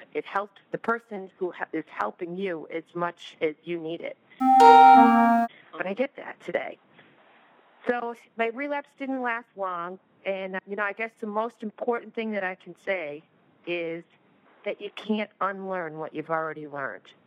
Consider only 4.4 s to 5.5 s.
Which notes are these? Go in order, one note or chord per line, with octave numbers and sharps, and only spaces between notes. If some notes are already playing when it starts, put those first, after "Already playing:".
Already playing: C4
A#4
A#3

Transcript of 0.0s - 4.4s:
It helps the person who is helping you as much as you need it.